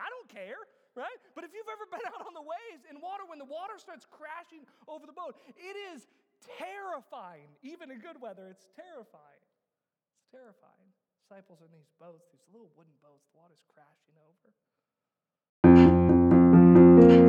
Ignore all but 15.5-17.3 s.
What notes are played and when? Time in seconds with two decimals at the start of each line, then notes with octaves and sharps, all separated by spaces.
15.64 F2
15.86 F2
16.09 F2
16.31 F2
16.53 F3
16.75 F2
16.97 A#3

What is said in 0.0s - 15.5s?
I don't care right? But if you've ever been out on the waves in water, when the water starts crashing over the boat, it is terrifying. Even in good weather, it's terrifying. It's terrifying. Disciples in these boats, these little wooden boats, the water's crashing over.